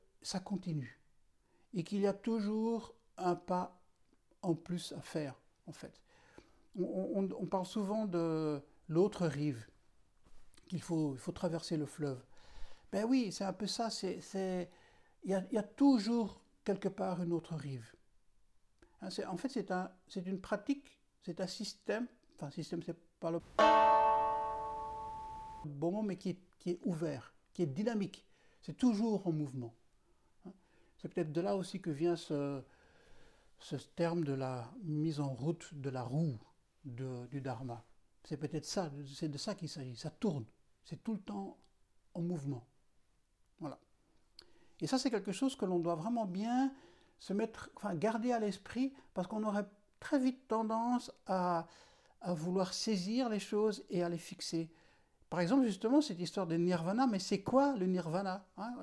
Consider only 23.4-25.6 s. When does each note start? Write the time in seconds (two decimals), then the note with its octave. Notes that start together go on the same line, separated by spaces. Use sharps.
23.59 A3 D4 D#4 A5 C#6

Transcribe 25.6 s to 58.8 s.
bon mot, mais qui qui est ouvert, qui est dynamique. C'est toujours en mouvement. Hein. C'est peut-être de là aussi que vient ce, ce terme de la mise en route de la roue du Dharma. C'est peut-être ça, c'est de ça qu'il s'agit. Ça tourne. C'est tout le temps en mouvement. Voilà. Et ça, c'est quelque chose que l'on doit vraiment bien se mettre, enfin, garder à l'esprit, parce qu'on aurait très vite tendance à, à, vouloir saisir les choses et à les fixer. Par exemple, justement, cette histoire de nirvana, mais c'est quoi le nirvana hein?